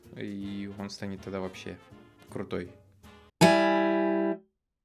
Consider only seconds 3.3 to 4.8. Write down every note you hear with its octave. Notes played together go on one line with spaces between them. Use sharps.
G3 E4 G#5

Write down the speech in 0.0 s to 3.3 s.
и он станет тогда вообще крутой.